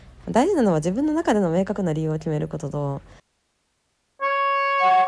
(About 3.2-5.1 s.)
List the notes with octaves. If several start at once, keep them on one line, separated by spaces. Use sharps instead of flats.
C#5
F#5